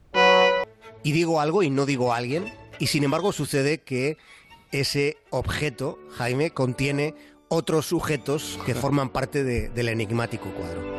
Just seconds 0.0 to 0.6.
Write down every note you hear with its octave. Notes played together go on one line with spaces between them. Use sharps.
F#3 B4